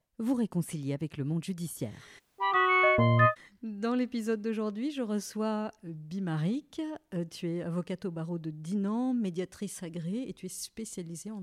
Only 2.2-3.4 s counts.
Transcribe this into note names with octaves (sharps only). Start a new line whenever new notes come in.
G4 B5
F#4 D#6 B6
C#7
D#5
A#2 C6
D#5 A6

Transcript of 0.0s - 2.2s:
vous réconcilier avec le monde judiciaire.